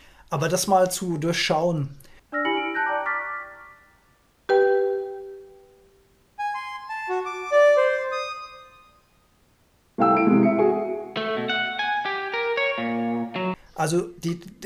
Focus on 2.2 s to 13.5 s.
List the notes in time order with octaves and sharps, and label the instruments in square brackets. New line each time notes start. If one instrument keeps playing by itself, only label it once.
[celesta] D4 D5 E6 F6 A#6
E4 G4 G#5 B5 C#7 F#7
D7
A5 F#6 G6 A#6
D5 G5 A#5 D6
C#6 D6 F6 A6 B6
[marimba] G4 B4 G5
[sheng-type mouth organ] G#5
C6
A5
F#4
D6
D5
C5
D#6
[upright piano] C2 A3 F5 G5 E6
E4 D7
C3 E3 G#3
E5 C#7
F#4 G#4 G#5
[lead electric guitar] A3
B2
F#5
G#5
G4
A#4
C#5
A#2
F#3